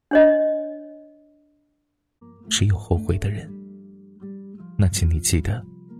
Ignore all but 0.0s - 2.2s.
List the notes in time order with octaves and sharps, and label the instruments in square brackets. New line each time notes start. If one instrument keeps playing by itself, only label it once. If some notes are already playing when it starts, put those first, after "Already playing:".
[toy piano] D4 C#5 D#5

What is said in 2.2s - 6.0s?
只有后悔的人。那请你记得，